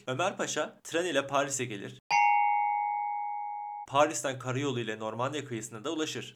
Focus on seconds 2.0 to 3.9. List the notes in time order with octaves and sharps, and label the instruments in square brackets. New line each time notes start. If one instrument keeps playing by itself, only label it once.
[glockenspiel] G#5 A#5 C7 C#7